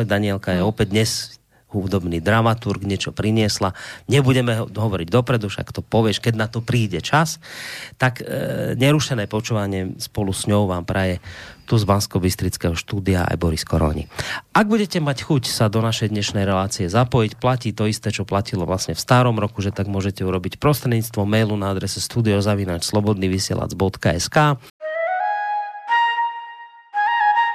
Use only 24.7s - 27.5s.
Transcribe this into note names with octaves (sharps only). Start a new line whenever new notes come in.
D#5
E5
F#5
G#5
A#5
G#5
A#5
G#5
A#5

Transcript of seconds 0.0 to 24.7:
Danielka je opäť dnes hudobný dramaturg, niečo priniesla. Nebudeme hovoriť dopredu, však to povieš, keď na to príde čas. Tak e, nerušené počúvanie spolu s ňou vám praje tu z bansko štúdia aj Boris Koroni. Ak budete mať chuť sa do našej dnešnej relácie zapojiť, platí to isté, čo platilo vlastne v starom roku, že tak môžete urobiť prostredníctvom mailu na adrese studiozavinačslobodnyvysielac.sk